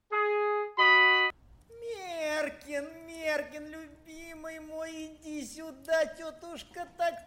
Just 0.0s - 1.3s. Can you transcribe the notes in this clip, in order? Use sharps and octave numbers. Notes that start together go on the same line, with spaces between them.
G#4
F#4 D#5 B5